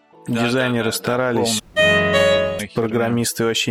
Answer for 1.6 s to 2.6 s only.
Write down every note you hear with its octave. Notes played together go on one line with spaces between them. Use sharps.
F#2 E3 G#3 D#5
C#5